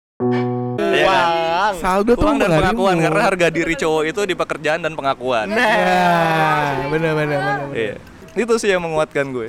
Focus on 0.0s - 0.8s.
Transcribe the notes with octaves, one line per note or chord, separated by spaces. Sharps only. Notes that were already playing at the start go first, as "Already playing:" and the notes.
B2